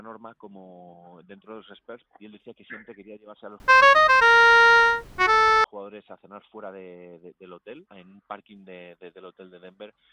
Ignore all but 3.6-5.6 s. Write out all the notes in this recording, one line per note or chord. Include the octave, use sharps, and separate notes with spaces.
C5
C#5
D#5
C5
A#4
F#4
A4